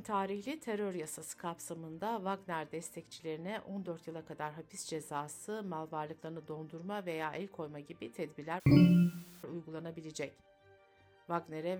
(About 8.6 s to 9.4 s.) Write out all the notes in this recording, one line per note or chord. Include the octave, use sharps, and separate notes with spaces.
C#3
D4
F3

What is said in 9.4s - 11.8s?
uygulanabilecek. Wagner'e